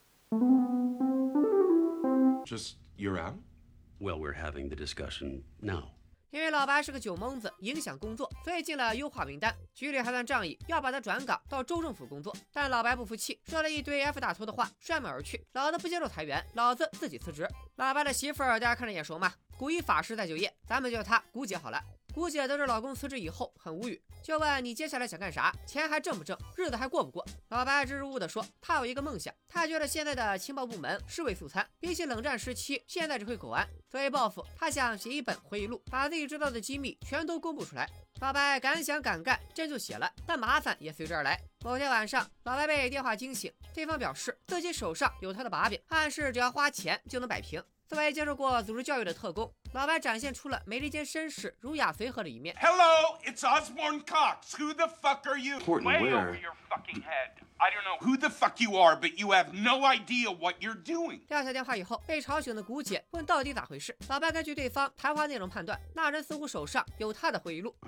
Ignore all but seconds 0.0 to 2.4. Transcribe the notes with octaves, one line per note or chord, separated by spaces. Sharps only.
A3
B3
C4
B3
C4
D4
A4
G4
F#4
E4
C4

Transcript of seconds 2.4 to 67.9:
Just you're out. Well, we're having the discussion now. 因为老白是个酒蒙子，影响工作，所以进了优化名单。局里还算仗义，要把他转岗到州政府工作。但老白不服气，说了一堆 F 打头的话，摔门而去。老子不接受裁员，老子自己辞职。老白的媳妇儿，大家看着眼熟吗？古一法师在就业，咱们叫她古姐好了。古姐得知老公辞职以后很无语，就问你接下来想干啥？钱还挣不挣？日子还过不过？老白支支吾吾地说，他有一个梦想，他觉得现在的情报部门尸位素餐，比起冷战时期，现在只会狗安。作为报复，他想写一本回忆录，把自己知道的机密全都公布出来。老白敢想敢干，真就写了，但麻烦也随之而来。某天晚上，老白被电话惊醒，对方表示自己手上有他的把柄，暗示只要花钱就能摆平。作为接受过组织教育的特工，老白展现出了美利坚绅士儒雅随和的一面。Hello, it's Osborne Cox. Who the fuck are you? Way over your fucking head. I don't know who the fuck you are, but you have no idea what you're doing. 撂下电话以后，被吵醒的古姐问到底咋回事。老白根据对方谈话内容判断，那人似乎手上有他的回忆录。